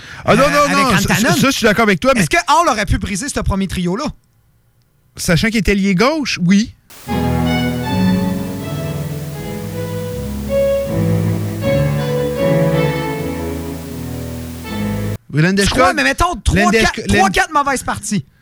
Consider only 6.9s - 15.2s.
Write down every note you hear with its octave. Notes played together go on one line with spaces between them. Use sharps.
E2 B2 G#4
F#5
G#1 F#2 C#3 A5
E2 D3 E5
A1 G#2 E3 G#4
B4
C#2 B2
C#5
A1 G#2 E3
D2 D3 C#5
B4
D2 C#3 E3 C#5
A4
E2 C#3 E3
E2 B2
G#1 G#2 E3 A4